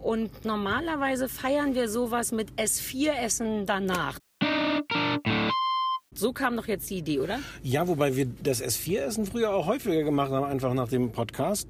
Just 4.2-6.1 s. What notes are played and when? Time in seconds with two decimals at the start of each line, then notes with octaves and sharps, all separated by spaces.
4.42 D4 D#4
4.91 D4 A#4
5.26 A2 D3
5.50 C6